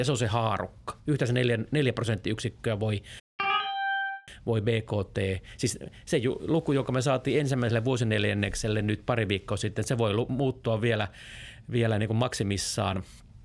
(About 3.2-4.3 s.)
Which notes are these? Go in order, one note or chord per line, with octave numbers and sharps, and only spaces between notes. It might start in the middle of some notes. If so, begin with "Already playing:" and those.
G4
G#4
G5